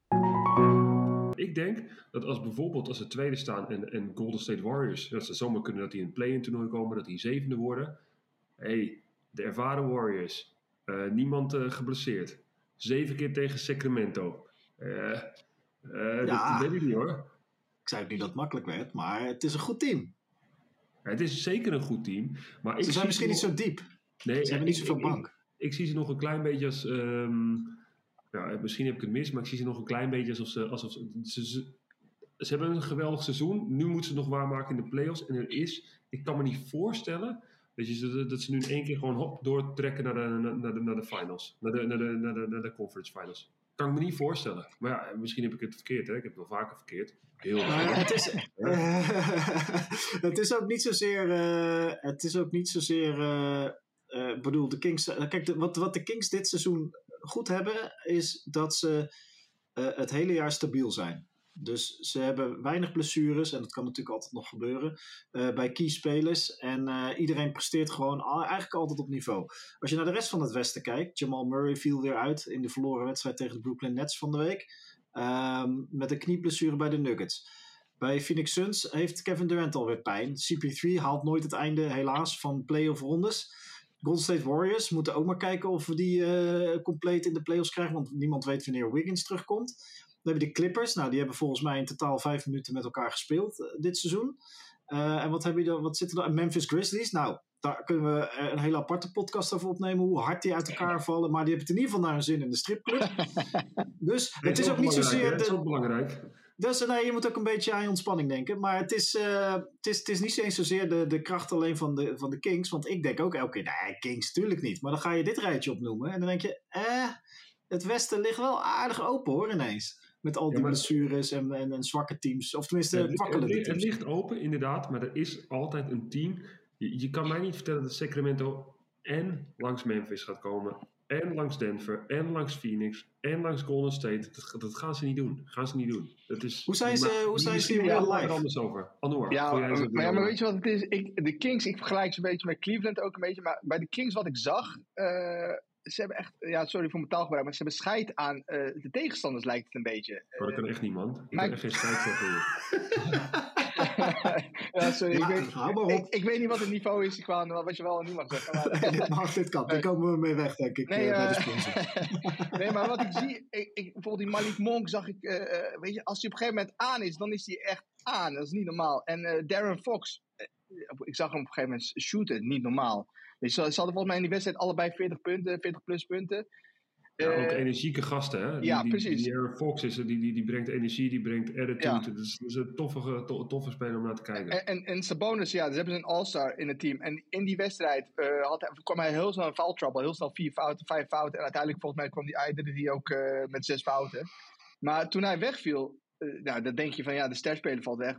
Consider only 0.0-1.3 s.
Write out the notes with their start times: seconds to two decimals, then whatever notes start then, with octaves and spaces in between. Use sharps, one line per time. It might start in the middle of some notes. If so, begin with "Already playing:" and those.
0.12 A#2 F#3 G#5
0.23 A#5
0.34 B5
0.46 C#6
0.57 B2 F#3 C#6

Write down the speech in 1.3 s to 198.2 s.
Ik denk dat als bijvoorbeeld als ze tweede staan en, en Golden State Warriors, dat ze zomaar kunnen dat die in het play-in toernooi komen, dat die zevende worden. hey, de ervaren Warriors, eh, niemand eh, geblesseerd. Zeven keer tegen Sacramento. Eh, Ja. Dat weet ik niet hoor. Ik zei ook niet dat het makkelijk werd, maar het is een goed team. Het is zeker een goed team. Maar Ze zijn misschien niet zo diep. Nee, Ze hebben niet zoveel bank. Ik, zie ze nog een klein beetje als. ehm, ja, misschien heb ik het mis, maar ik zie ze nog een klein beetje alsof ze. Alsof ze, ze, ze, ze hebben een geweldig seizoen. Nu moeten ze het nog waarmaken in de playoffs. En er is. Ik kan me niet voorstellen. Weet je, dat- ze nu in één keer gewoon hop doortrekken naar de, naar, de, naar de finals. Naar de, naar, de, naar, de, naar de conference finals. Kan ik me niet voorstellen. Maar ja, misschien heb ik het verkeerd. Hè? Ik heb het wel vaker verkeerd. Heel vaak. het is, het is ook niet zozeer. eh, het is ook niet zozeer. Ik bedoel, de Kings. eh, kijk, wat, wat de Kings dit seizoen goed hebben, is dat ze eh, het hele jaar stabiel zijn. Dus ze hebben weinig blessures, en dat kan natuurlijk altijd nog gebeuren, bij keyspelers. En eh, iedereen presteert gewoon eigenlijk altijd op niveau. Als je naar de rest van het Westen kijkt, Jamal Murray viel weer uit in de verloren wedstrijd tegen de Brooklyn Nets van de week. Ehm, met een knieblessure bij de Nuggets. Bij Phoenix Suns heeft Kevin Durant alweer pijn. CP3 haalt nooit het einde, helaas, van playoff rondes. Golden State Warriors moeten ook maar kijken of we die eh, compleet in de playoffs krijgen, want niemand weet wanneer Wiggins terugkomt. Dan hebben we de Clippers. Nou, die hebben volgens mij in totaal vijf minuten met elkaar gespeeld eh, dit seizoen. Eh, en wat, heb je dan, wat zit er dan? Memphis Grizzlies. Nou, daar kunnen we een hele aparte podcast over opnemen. Hoe hard die uit elkaar vallen. Maar die hebben het in ieder geval naar hun zin in de stripclub. dus het is ook niet zozeer... Het is De, ook belangrijk. Dus nee, je moet ook een beetje aan je ontspanning denken. Maar het is, eh, het is, het is niet eens zozeer de, de kracht alleen van de, van de Kings. Want ik denk ook elke keer, nee, Kings tuurlijk niet. Maar dan ga je dit rijtje opnoemen. En dan denk je, eh, het Westen ligt wel aardig open hoor ineens. Met al die Ja, blessures en, en, en zwakke teams. Of tenminste, Het, het, het ligt open, inderdaad, maar er is altijd een team. Je, je kan mij niet vertellen dat Sacramento en langs Memphis gaat komen, en langs Denver, en langs Phoenix, en langs Golden State. Dat, dat gaan ze niet doen. Gaan ze niet doen. Dat is, Hoe zijn ze- maar- hoe zijn ze in heb real er life? anders over. Anouar, Ja, maar, maar, ja, maar weet je wat het is? Ik, de Kings, ik vergelijk ze een beetje met Cleveland ook een beetje. Maar bij de Kings, wat ik zag, eh, ze hebben echt, ja, sorry voor mijn taalgebruik, maar ze hebben scheid aan eh, de tegenstanders, lijkt het een beetje. Oh, dat kan echt niet, man. Ik Maar- kan echt geen strijd voor. ja, sorry, Ja, ik, weet, maar ik, ik weet niet wat het niveau is qua wat je wel en niet mag zeggen. Maar, dit mag, dit kan. Daar komen we mee weg, denk ik, Nee, eh, bij de eh, sponsor. nee, maar wat ik zie, ik, bijvoorbeeld die Malik Monk zag ik, eh, weet je, als hij op een gegeven moment aan is, dan is hij echt aan. Dat is niet normaal. En Darren Fox, ik zag hem op een gegeven moment shooten, niet normaal. Dus ze, ze hadden volgens mij in die wedstrijd allebei 40 punten, 40 plus punten. Ja, ook Eh, energieke gasten, hè? Die, ja, precies. Die Fox is, die, die, die brengt energie, die brengt attitude. Ja. Dat, is, dat is een toffe, to- toffe speler om naar te kijken. En, en, en Sabonis, ja, dus hebben ze een all-star in het team. En in die wedstrijd eh, had, kwam hij heel snel in foul trouble. Heel snel vier fouten, vijf fouten. En uiteindelijk volgens mij kwam die eindigde die ook eh, met zes fouten. Maar toen hij wegviel, nou, dan denk je van ja, de sterspeler valt weg.